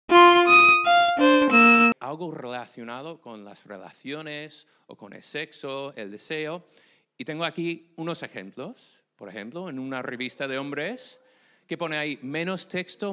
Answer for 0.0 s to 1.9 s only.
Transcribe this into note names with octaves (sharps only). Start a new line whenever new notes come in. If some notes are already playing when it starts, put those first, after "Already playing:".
F4 C6
D#6
F5
D4 C5
A#3 E6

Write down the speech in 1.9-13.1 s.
algo relacionado con las relaciones o con el sexo, el deseo. Y tengo aquí unos ejemplos. Por ejemplo, en una revista de hombres que pone ahí menos texto,